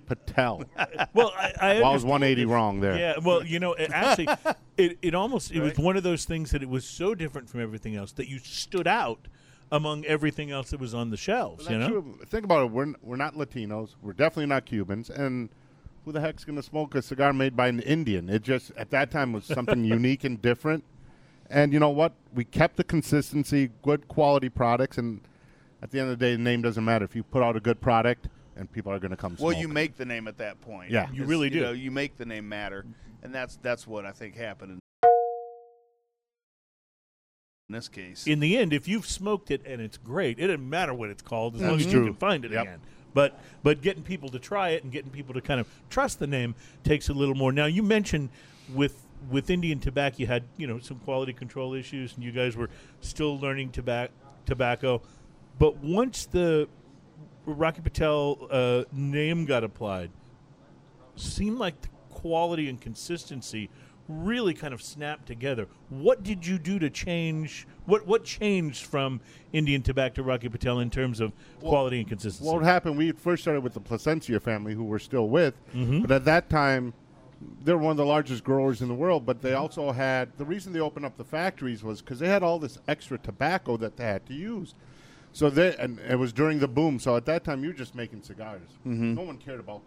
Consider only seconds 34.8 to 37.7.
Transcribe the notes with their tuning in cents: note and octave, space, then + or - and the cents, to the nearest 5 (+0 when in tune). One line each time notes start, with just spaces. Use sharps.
A#4 +25 F5 +35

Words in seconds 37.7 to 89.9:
this case. in the end, if you've smoked it and it's great, it doesn't matter what it's called as long as true. you can find it Yep. again. But but getting people to try it and getting people to kind of trust the name takes a little more. Now you mentioned with with Indian tobacco, you had you know some quality control issues, and you guys were still learning tobacco. Tobacco, but once the Rocky Patel uh, name got applied, seemed like the quality and consistency really kind of snapped together. What did you do to change? What what changed from Indian Tobacco to Rocky Patel in terms of quality and consistency? What happened? We first started with the Plasencia family, who we're still with, Mm-hmm. but at that time, they were one of the largest growers in the world. But they also had the reason they opened up the factories was because they had all this extra tobacco that they had to use. So they and it was during the boom. So at that time, you were just making cigars. No one cared about